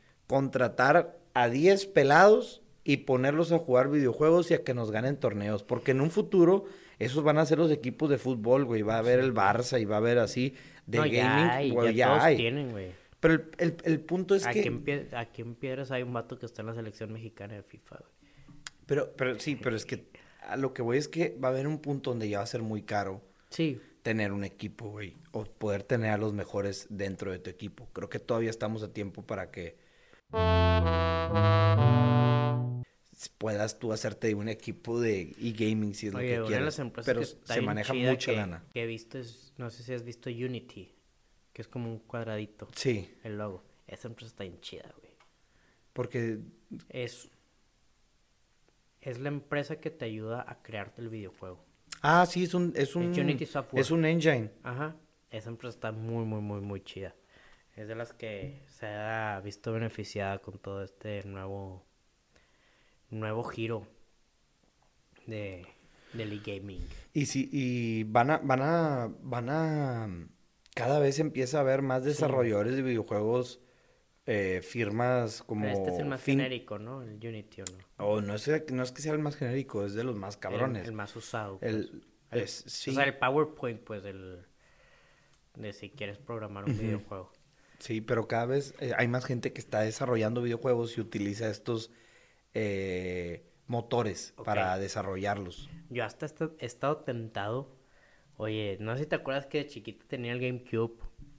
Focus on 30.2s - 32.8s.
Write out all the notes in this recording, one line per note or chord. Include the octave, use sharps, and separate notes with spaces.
F2 A3
E3
G#2 E3
B2 D3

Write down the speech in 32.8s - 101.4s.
puedas tú hacerte un equipo de e-gaming si es lo que quieres. pero se maneja mucha lana. Que he visto es, no sé si has visto Unity, que es como un cuadradito. Sí. El logo. Esa empresa está bien chida, güey. Porque es es la empresa que te ayuda a crearte el videojuego. Ah, sí, es un es un Unity Software. Es un engine. Ajá. Esa empresa está muy muy muy muy chida. Es de las que se ha visto beneficiada con todo este nuevo nuevo giro de del e-gaming. Y si y van a van a van a cada vez empieza a haber más desarrolladores de videojuegos eh, firmas como este es el más genérico, ¿no? El Unity o no. Oh, no es, no es que sea el más genérico, es de los más cabrones. El, más usado. El, pues. O sea, el PowerPoint, pues, el de si quieres programar un videojuego. Sí, pero cada vez eh, hay más gente que está desarrollando videojuegos y utiliza estos eh, motores para desarrollarlos. Yo hasta he estado tentado. Oye, no sé si te acuerdas que de chiquito tenía el GameCube,